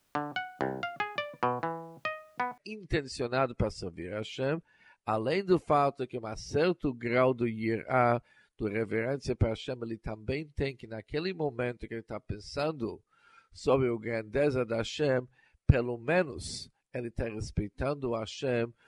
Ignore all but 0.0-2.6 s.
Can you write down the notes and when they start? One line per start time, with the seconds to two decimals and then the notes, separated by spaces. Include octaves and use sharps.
0.15 D3
0.36 F#5
0.61 C2
0.83 F5
1.00 G#4
1.18 D5
1.43 B2
1.63 E3
2.05 D#5
2.40 B3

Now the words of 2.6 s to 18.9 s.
intencionado para servir a Hashem, além do fato que um certo grau do yirá, do reverência para Hashem, ele também tem que naquele momento que ele está pensando sobre a grandeza da Hashem, pelo menos ele está respeitando Hashem